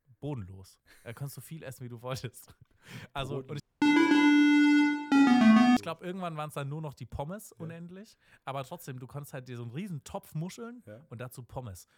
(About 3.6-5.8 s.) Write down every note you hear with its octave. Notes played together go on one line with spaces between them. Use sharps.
D4
E4
D4
C#4
B3
A3
B3